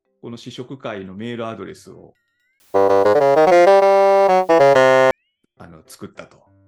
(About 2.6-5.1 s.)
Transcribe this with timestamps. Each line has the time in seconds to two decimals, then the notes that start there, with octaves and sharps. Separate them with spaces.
2.74 G2
2.89 G2
3.05 G#2
3.15 D3
3.20 C#3
3.36 D#3
3.46 F#3
3.51 F3
3.66 G3
3.82 G3
4.28 F#3
4.49 E3
4.60 C#3
4.75 C3